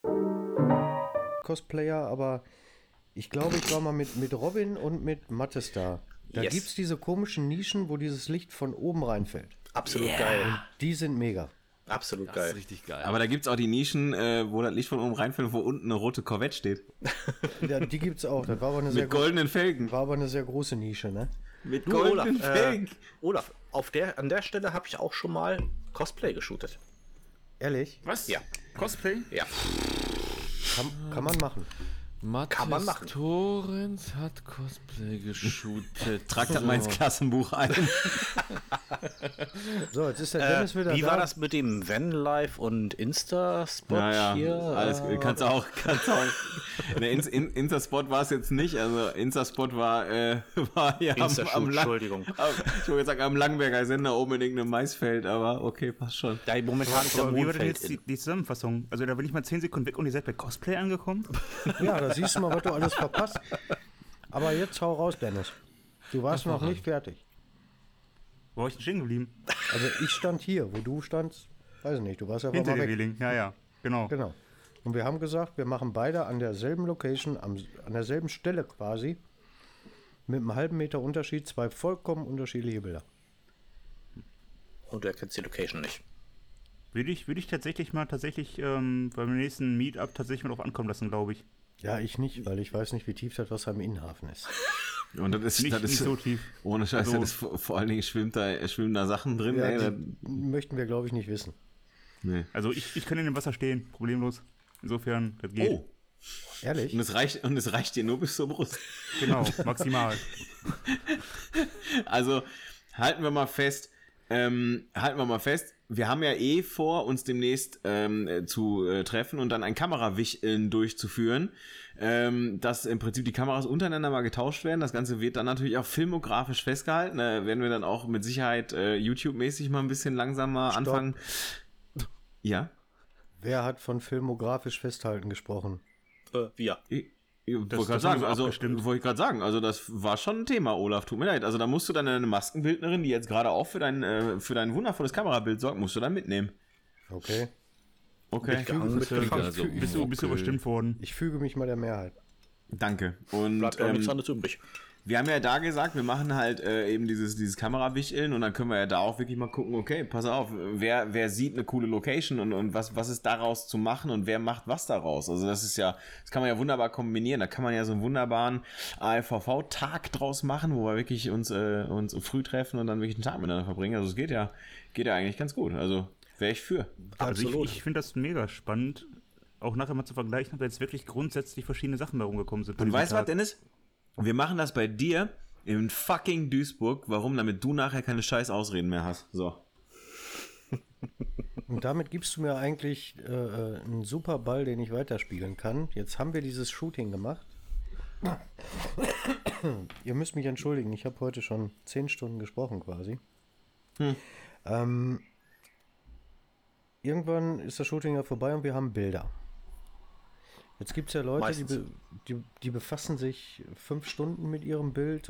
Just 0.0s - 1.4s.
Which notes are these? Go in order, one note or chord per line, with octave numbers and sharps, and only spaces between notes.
G3 D#4 F#4 A4
B2 D3 C5
C#5 D#5 G5 A#5 B5
D5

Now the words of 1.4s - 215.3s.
Cosplayer, aber ich glaube, ich war mal mit, mit Robin und mit Mattes da. Da Yes. gibt es diese komischen Nischen, wo dieses Licht von oben reinfällt. Absolut geil. Die sind mega. Absolut Das geil. ist richtig geil. Aber da gibt's auch die Nischen, äh, wo das Licht von oben reinfällt, wo unten eine rote Corvette steht. Ja, die gibt es auch. Das war aber eine sehr, Mit gro- goldenen Felgen. war aber eine sehr große Nische, ne? Mit Du, Olaf, goldenen äh. Olaf, auf der, an der Stelle habe ich auch schon mal Cosplay geshootet. Ehrlich? Was? Ja. Cosplay? Ja. Kann, kann man machen. Kann man machen. Torrens hat Cosplay geshootet. Trag das mal ins Klassenbuch ein. So, jetzt ist der Äh, Dennis wieder wie da. war das mit dem Vanlife und Insta-Spot Ja, hier? ja, alles, Äh, kannst du auch, kannst du auch. Ne, in, Insta-Spot war es jetzt nicht, also Insta-Spot war, äh, war ja am, am, Lang- Entschuldigung. am, ich wollte sagen, am Langberger Sender oben in irgendeinem Maisfeld, aber okay, passt schon. Ja, momentan ist der wie war denn jetzt die, die Zusammenfassung? Also da bin ich mal 10 Sekunden weg und ihr seid bei Cosplay angekommen? Ja, da siehst du mal, was du alles verpasst. Aber jetzt hau raus, Dennis. Du warst noch nicht fertig. Wo war ich denn stehen geblieben? Also ich stand hier, wo du standst, weiß ich nicht, du warst ja Hinter mal der weg. Ja, ja, genau. Genau. Und wir haben gesagt, wir machen beide an derselben Location, am, an derselben Stelle quasi, mit einem halben Meter Unterschied, zwei vollkommen unterschiedliche Bilder. Und du erkennst die Location nicht. Würde ich, würde ich tatsächlich mal tatsächlich ähm, beim nächsten Meetup tatsächlich mal drauf ankommen lassen, glaube ich. Ja, ich nicht, weil ich weiß nicht, wie tief das Wasser im Innenhafen ist. Und das ist, Nicht, das ist nicht so tief. ohne Scheiß, Also- das ist vor, allen Dingen schwimmt da, schwimmen da Sachen drin, Ja, ey, möchten wir, glaube ich, nicht wissen. nee. Also ich, ich kann in dem Wasser stehen, problemlos. Insofern, das geht. Oh, Ehrlich? und es reicht, und es reicht dir nur bis zur Brust. Genau, maximal. Also halten wir mal fest, ähm, halten wir mal fest, wir haben ja eh vor, uns demnächst ähm, äh, zu äh, treffen und dann ein Kamerawichteln durchzuführen, ähm, dass im Prinzip die Kameras untereinander mal getauscht werden. Das Ganze wird dann natürlich auch filmografisch festgehalten. Da werden wir dann auch mit Sicherheit äh, YouTube-mäßig mal ein bisschen langsamer Stopp. anfangen. Ja. Wer hat von filmografisch festhalten gesprochen? Äh, wir. Ich, ich wollte Das- gerade haben sagen, also wollte ich gerade sagen, also das war schon ein Thema, Olaf. Tut mir leid. Also da musst du dann eine Maskenbildnerin, die jetzt gerade auch für dein äh, für dein wundervolles Kamerabild sorgt, musst du dann mitnehmen. Okay. Okay, Mitgehangen, Bist du, mitgefangen. also- bist, du, bist du überstimmt worden? Ich füge mich mal der Mehrheit. danke. Und Bleibt auch nichts ähm, anderes übrig. Wir haben ja da gesagt, wir machen halt äh, eben dieses dieses Kamerawichteln und dann können wir ja da auch wirklich mal gucken, okay, pass auf, wer wer sieht eine coole Location und und was was ist daraus zu machen und wer macht was daraus? Also das ist ja, das kann man ja wunderbar kombinieren. Da kann man ja so einen wunderbaren AFVV Tag draus machen, wo wir wirklich uns äh, uns früh treffen und dann wirklich einen Tag miteinander verbringen. Also es geht ja geht ja eigentlich ganz gut. Also wäre ich für. Also Absolut. ich, ich finde das mega spannend, auch nachher mal zu vergleichen, ob da jetzt wirklich grundsätzlich verschiedene Sachen bei rumgekommen sind. Und weißt du was. Dennis? Wir machen das bei dir in fucking Duisburg. Warum? Damit du nachher keine scheiß Ausreden mehr hast. So. Und damit gibst du mir eigentlich äh, äh, einen super Ball, den ich weiterspielen kann. Jetzt haben wir dieses Shooting gemacht. Ihr müsst mich entschuldigen, ich habe heute schon zehn Stunden gesprochen quasi. Ähm, irgendwann ist das Shooting ja vorbei und wir haben Bilder. Jetzt gibt es ja Leute, die, be die, die befassen sich fünf Stunden mit ihrem Bild